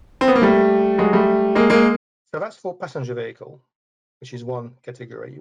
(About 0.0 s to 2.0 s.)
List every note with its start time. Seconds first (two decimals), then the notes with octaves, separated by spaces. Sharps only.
0.21 C4
0.28 B3
0.35 A#3
0.42 G3 A3
0.98 F#3 G#3
1.13 G3 A3
1.55 G#3 A#3
1.70 G#3 A#3